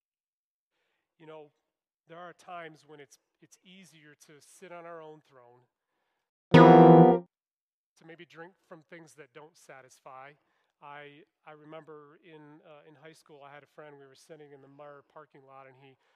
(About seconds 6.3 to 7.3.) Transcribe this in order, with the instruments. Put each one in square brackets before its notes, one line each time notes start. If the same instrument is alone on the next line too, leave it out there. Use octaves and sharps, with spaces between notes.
[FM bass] E3 [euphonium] F3 [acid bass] B3 [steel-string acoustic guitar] C4 G4 A#4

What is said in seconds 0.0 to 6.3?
You know, there are times when it's, it's easier to sit on our own throne,